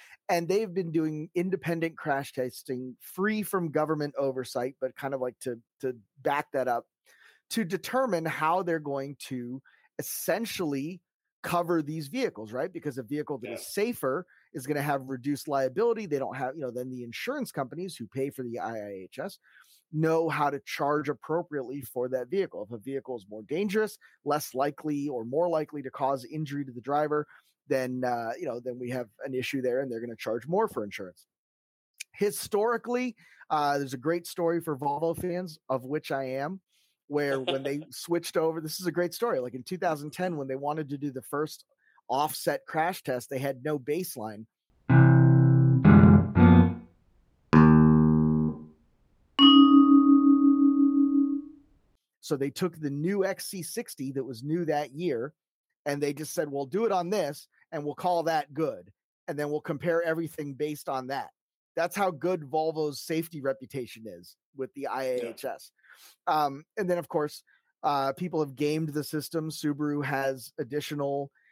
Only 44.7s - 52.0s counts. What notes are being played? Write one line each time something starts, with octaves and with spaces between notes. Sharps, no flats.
C3 E3
C2 F#2 D3 E3 G3 G#3
F#2 F3 A#3 B3
D#2
C#4 D#4